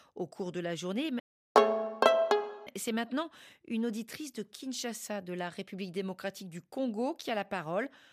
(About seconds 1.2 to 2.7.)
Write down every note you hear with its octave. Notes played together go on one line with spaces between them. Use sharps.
A3 G#4 C#5
C5 E5
G#4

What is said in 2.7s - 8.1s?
C'est maintenant une auditrice de Kinshasa, de la République démocratique du Congo, qui a la parole.